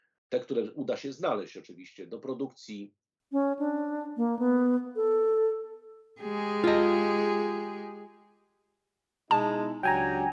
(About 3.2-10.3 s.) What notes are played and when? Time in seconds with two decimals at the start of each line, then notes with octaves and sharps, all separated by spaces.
3.32 C#4
3.59 D4
4.17 A#3
4.39 B3
4.96 A4
6.22 G#3 G4 G#4
6.64 F4 D#5
9.31 B2 G#3 D#4 E4 A5
9.83 C#2 F#3 D4 G4 G5 G#5 A#5